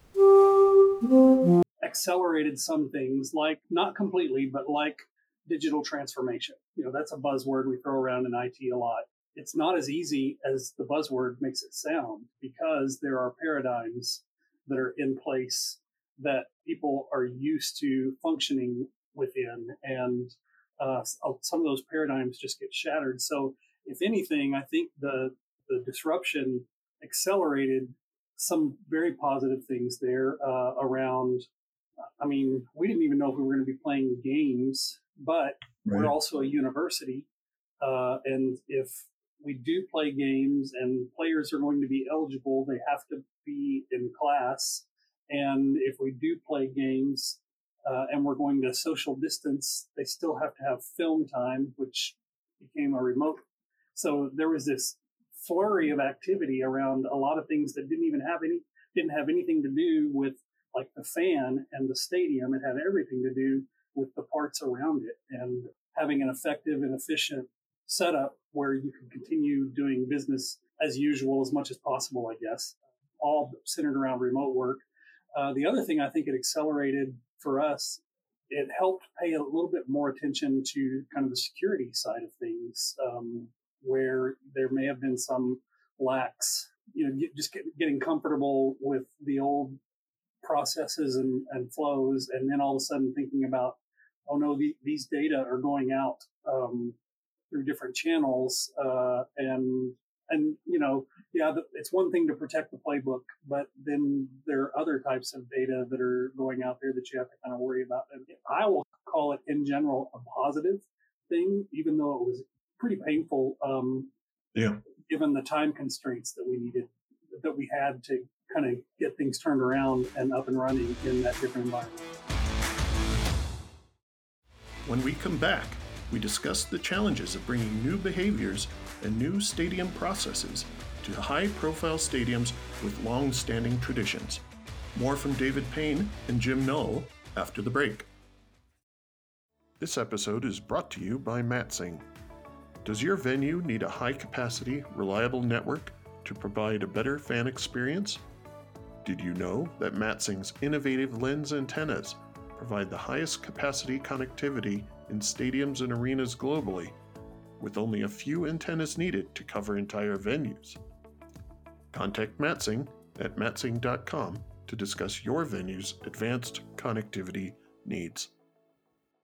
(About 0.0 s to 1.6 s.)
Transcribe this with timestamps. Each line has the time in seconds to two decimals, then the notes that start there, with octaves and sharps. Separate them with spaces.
0.16 G4
1.01 A#3
1.08 C4
1.43 F3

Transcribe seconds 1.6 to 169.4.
accelerated some things, like not completely, but like digital transformation. You know, that's a buzzword we throw around in IT a lot. It's not as easy as the buzzword makes it sound because there are paradigms that are in place that people are used to functioning within, and uh, some of those paradigms just get shattered. So, if anything, I think the the disruption accelerated some very positive things there uh, around. I mean, we didn't even know if we were going to be playing games, but right. we're also a university, uh, and if we do play games and players are going to be eligible, they have to be in class. And if we do play games uh, and we're going to social distance, they still have to have film time, which became a remote. So there was this flurry of activity around a lot of things that didn't even have any didn't have anything to do with like the fan and the stadium. It had everything to do with the parts around it and having an effective and efficient setup where you can continue doing business as usual as much as possible, I guess, all centered around remote work. Uh, the other thing I think it accelerated for us, it helped pay a little bit more attention to kind of the security side of things, um, where there may have been some lacks, you know, just get, getting comfortable with the old processes and, and, flows, and then all of a sudden thinking about, oh no, the, these data are going out um, through different channels, uh, and and you know, yeah, it's one thing to protect the playbook, but then there are other types of data that are going out there that you have to kind of worry about. And I will call it in general a positive thing, even though it was pretty painful. Um, yeah. Given the time constraints that we needed, that we had to kind of get things turned around and up and running in that different environment. When we come back, we discuss the challenges of bringing new behaviors and new stadium processes to high profile stadiums with long standing traditions. More from David Payne and Jim Null after the break. This episode is brought to you by Matsing. Does your venue need a high capacity, reliable network to provide a better fan experience? Did you know that Matsing's innovative lens antennas provide the highest capacity connectivity in stadiums and arenas globally, with only a few antennas needed to cover entire venues. Contact Matsing at matsing.com to discuss your venue's advanced connectivity needs.